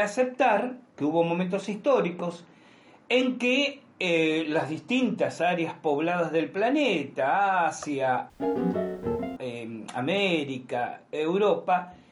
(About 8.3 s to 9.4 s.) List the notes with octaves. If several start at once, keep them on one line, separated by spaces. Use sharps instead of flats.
C#4 D4 A#4 D5 F5 G#5
F3 F#3 A#3 B3 C#4 G4
F#3 F#4 A4 D#5 E5
D#2 A#2 A4
C4 F5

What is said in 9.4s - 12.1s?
eh, América, Europa,